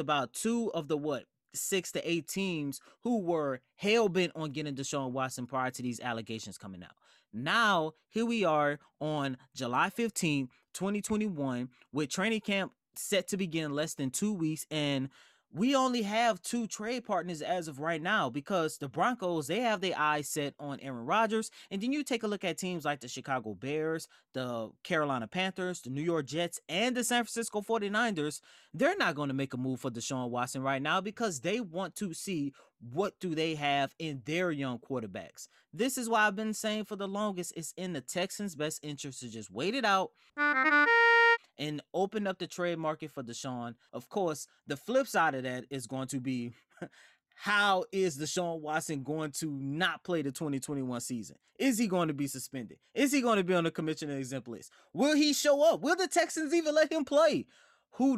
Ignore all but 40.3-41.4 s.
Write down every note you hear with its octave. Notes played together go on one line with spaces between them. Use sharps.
D4
C4
D#4
D4
A#4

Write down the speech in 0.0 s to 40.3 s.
about two of the what six to eight teams who were hell bent on getting Deshaun Watson prior to these allegations coming out. Now, here we are on July 15, 2021, with training camp set to begin less than two weeks. And we only have two trade partners as of right now because the Broncos, they have their eyes set on Aaron Rodgers. And then you take a look at teams like the Chicago Bears, the Carolina Panthers, the New York Jets, and the San Francisco 49ers. They're not going to make a move for Deshaun Watson right now because they want to see what do they have in their young quarterbacks. This is why I've been saying for the longest it's in the Texans' best interest to just wait it out